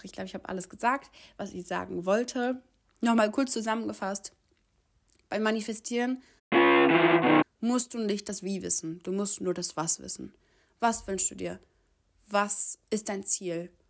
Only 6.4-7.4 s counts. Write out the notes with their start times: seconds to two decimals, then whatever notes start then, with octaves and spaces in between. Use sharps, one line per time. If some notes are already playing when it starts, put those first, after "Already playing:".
6.53 C#3 F4
6.90 E3 F3
7.23 B2 D#3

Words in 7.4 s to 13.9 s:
musst du nicht das Wie wissen, du musst nur das Was wissen. Was wünschst du dir? Was ist dein Ziel?